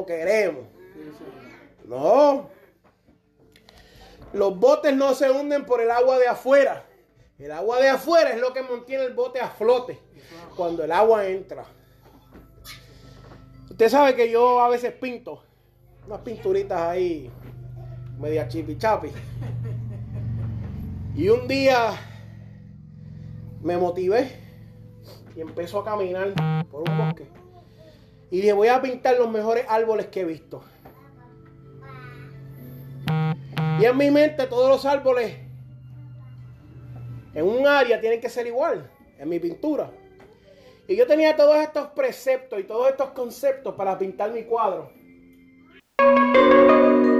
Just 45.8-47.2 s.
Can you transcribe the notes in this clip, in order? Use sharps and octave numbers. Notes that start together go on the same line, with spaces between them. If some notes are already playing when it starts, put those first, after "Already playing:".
B3 C#5
C#5
D4 F#4 A#4 C5
C#5
B3 D#5
A#4